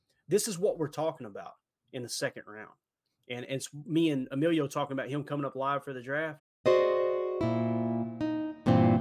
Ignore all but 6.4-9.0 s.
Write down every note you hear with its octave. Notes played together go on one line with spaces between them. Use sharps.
F#4 G#4 C5 D5 D#5
A#2 E4
D#4
G2 A#2 E3 C4